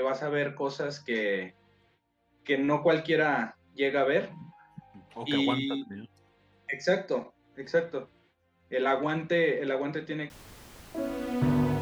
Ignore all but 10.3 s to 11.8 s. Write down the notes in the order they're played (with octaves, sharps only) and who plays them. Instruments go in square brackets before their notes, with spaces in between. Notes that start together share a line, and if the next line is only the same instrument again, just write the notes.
[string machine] B3 [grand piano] C#4 E4
[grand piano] G#1 D2 D3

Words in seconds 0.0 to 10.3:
vas a ver cosas que, que no cualquiera llega a ver. O que aguanta. Exacto, exacto. El aguante, el aguante tiene